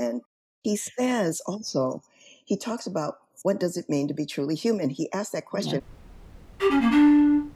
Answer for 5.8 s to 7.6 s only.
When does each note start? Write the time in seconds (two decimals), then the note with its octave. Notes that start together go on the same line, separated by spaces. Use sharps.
6.61 G4
6.71 C#4
6.81 A#3
6.91 D4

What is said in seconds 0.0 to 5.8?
And he says also, he talks about what does it mean to be truly human? He asked that question.